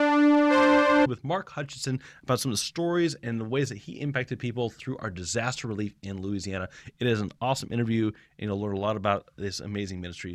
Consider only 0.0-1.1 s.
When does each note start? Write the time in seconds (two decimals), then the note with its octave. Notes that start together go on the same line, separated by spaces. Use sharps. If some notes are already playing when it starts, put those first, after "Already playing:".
Already playing: D4
0.50 C5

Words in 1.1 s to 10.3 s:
with Mark Hutchinson about some of the stories and the ways that he impacted people through our disaster relief in Louisiana. It is an awesome interview, and you'll learn a lot about this amazing ministry.